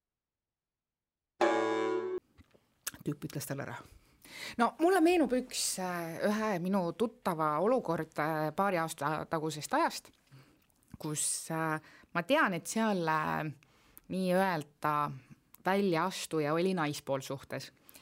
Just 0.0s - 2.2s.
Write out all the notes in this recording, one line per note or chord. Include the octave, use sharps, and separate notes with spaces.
A2 F4 F#4 C#5 D5 G#5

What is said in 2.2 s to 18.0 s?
tüüp ütles talle ära no mulle meenub üks ühe minu tuttava olukord paari aasta tagusest ajast, kus ma tean, et seal äh, nii-öelda väljaastuja oli naispool suhtes